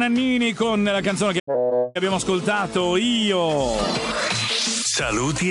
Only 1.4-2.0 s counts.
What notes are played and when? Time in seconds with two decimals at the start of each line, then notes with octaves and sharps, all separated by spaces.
1.48 C#3
1.55 B2
1.71 B2